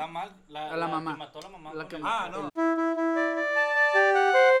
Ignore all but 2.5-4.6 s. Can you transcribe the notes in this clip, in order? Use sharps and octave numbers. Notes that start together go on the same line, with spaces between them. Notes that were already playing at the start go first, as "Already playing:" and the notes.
E4
E4
E4
D5
D5
A5
D5
G4
F#5
C5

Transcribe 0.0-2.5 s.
Está mal. La, A la mamá. que mató a la mamá. La que el- Ah, no.